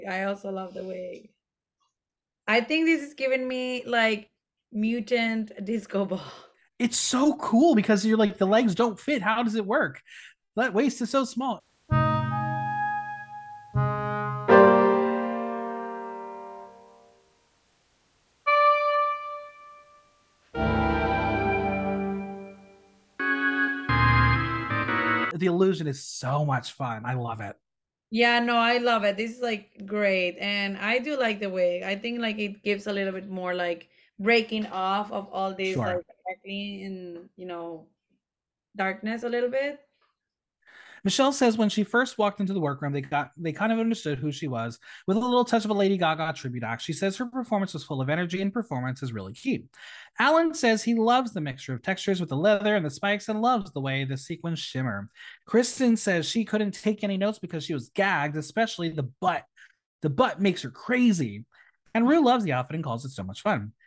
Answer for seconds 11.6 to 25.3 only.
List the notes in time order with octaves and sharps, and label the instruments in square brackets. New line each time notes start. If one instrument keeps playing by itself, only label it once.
[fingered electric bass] A2 C3 A3 [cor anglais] D#4
[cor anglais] G#5
[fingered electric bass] C3 [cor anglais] G#3
[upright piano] G3 A#3 G4 C5 D5
[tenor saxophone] D5
[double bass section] G#1 D2 E3 [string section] A3 E4 A4 [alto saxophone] A#4 [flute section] G5
[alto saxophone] D3 [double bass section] G3
[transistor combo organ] C#4 F#4 G#4
D2 A#2 C4 G#5 C6 D#6
E4
A2 C4 D#4 D5
A#3 D#4 E4 F#4 B4 C#5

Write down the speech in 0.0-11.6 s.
I also love the wig. I think this is giving me like mutant disco ball. It's so cool because you're like the legs don't fit. How does it work? That waist is so small.